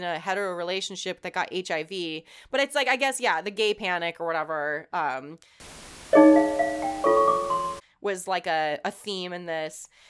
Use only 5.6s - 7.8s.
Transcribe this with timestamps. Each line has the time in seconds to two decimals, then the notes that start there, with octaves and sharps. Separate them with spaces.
6.13 D#4 G#4 C#5 D#5
6.36 F5
6.59 F5
6.82 G5
7.04 F4 A4 C#5 C#6
7.17 C#6
7.28 D6
7.50 C6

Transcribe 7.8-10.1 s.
was like a a theme in this.